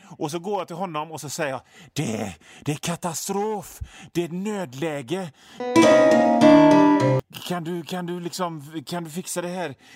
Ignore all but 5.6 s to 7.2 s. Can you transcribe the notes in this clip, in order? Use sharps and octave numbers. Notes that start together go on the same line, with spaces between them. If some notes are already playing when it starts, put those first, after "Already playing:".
Already playing: B3
E4
C3 C#4 D#4
A#3
D#3 D4 E4
G3
C3